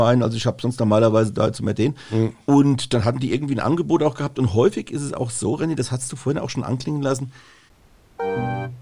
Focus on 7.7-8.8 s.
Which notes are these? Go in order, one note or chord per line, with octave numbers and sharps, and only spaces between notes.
G2 A#4 G5
C#2 B2